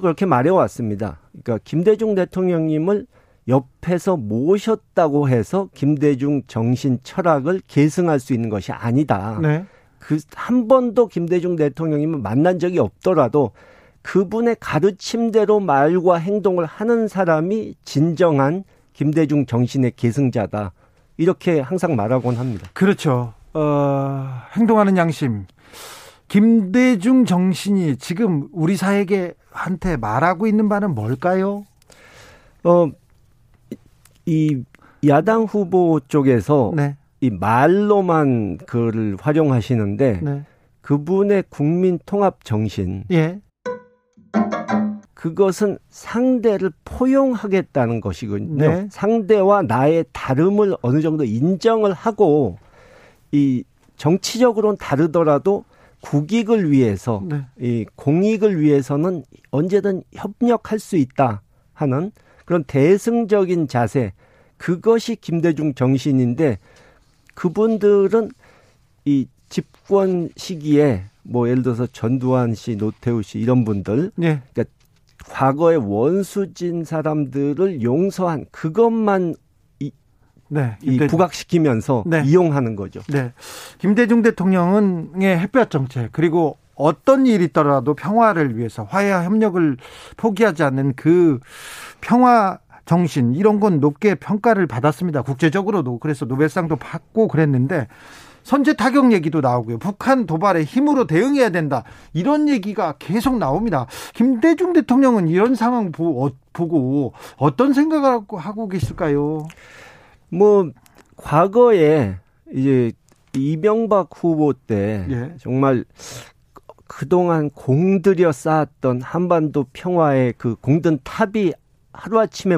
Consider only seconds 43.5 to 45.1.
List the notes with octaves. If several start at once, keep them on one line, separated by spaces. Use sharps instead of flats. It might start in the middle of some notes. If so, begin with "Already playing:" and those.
B4
G3 A3 D#4 F4
D#4 C#5 D5 F5
G#2 G#3 D4 F5 G5 B5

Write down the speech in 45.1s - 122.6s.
그것은 상대를 포용하겠다는 것이군요. 네. 상대와 나의 다름을 어느 정도 인정을 하고 이 정치적으로는 다르더라도 국익을 위해서 네. 이 공익을 위해서는 언제든 협력할 수 있다 하는 그런 대승적인 자세 그것이 김대중 정신인데 그분들은 이 집권 시기에 뭐 예를 들어서 전두환 씨, 노태우 씨 이런 분들 네. 그러니까 과거의 원수진 사람들을 용서한 그것만 네, 이 부각시키면서 네. 이용하는 거죠. 네. 김대중 대통령은의 햇볕 정책 그리고 어떤 일이 있더라도 평화를 위해서 화해와 협력을 포기하지 않는 그 평화 정신 이런 건 높게 평가를 받았습니다. 국제적으로도 그래서 노벨상도 받고 그랬는데 선제 타격 얘기도 나오고요. 북한 도발에 힘으로 대응해야 된다. 이런 얘기가 계속 나옵니다. 김대중 대통령은 이런 상황 어, 보고 어떤 생각을 하고 계실까요? 뭐 과거에 이제 이명박 후보 때 예. 정말 그동안 공들여 쌓았던 한반도 평화의 그 공든 탑이 하루아침에